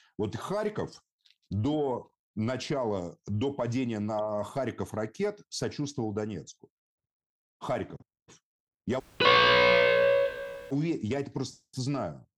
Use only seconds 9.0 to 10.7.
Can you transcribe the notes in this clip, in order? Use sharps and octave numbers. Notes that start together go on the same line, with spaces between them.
B4 C#5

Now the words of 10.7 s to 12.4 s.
уверен, я это просто знаю.